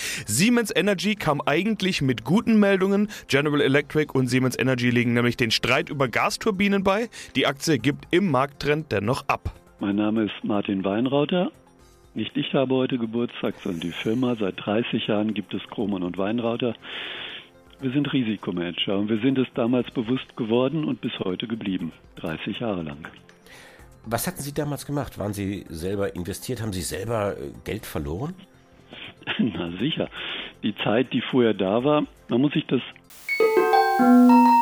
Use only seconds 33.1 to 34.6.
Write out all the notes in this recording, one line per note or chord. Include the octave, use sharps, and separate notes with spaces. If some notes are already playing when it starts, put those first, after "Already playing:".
C#7
A4
F#4
G5
B3
A#5
A#5